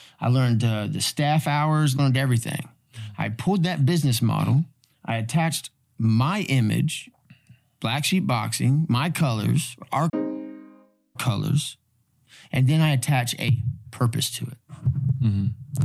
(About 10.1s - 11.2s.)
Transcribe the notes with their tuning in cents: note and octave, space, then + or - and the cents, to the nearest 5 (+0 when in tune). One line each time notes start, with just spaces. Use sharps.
G#3 -35 C4 +15 D#4 +0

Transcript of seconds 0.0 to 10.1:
I learned uh, the staff hours, learned everything. I pulled that business model. I attached my image Black Sheep Boxing, my colors, our